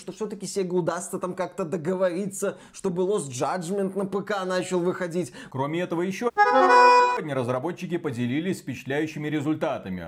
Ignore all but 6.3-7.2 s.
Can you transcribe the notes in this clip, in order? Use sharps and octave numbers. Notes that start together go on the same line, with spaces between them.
G#4
B4
C4
F#4
B4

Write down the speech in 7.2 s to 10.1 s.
одни разработчики поделились впечатляющими результатами.